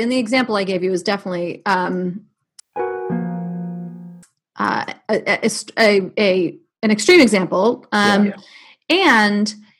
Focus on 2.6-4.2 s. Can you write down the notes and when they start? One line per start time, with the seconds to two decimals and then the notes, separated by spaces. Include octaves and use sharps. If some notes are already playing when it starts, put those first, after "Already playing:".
2.76 F#4 A#4 B4 G#5
3.10 F3 A#3